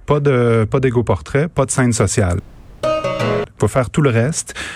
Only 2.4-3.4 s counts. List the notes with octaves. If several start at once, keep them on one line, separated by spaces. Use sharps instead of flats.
D#4
F#3
A#2 E3 G#3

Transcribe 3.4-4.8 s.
Il faut faire tout le reste,